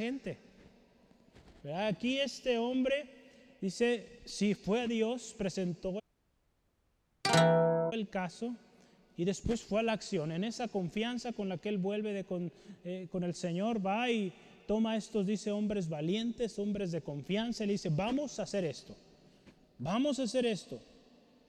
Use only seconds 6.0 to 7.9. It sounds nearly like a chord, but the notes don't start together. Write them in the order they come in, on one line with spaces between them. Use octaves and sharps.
G4 A#3 E3 E4